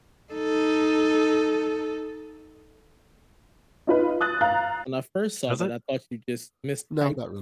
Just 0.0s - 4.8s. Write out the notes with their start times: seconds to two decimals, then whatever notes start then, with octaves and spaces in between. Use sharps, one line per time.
0.34 D#4 A4
3.87 D#4 F4 B4
4.21 D#6 F#6 A6
4.41 F5 A#5 F#6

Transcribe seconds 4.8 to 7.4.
When I first saw Does it? I thought you just missed. No, I not really.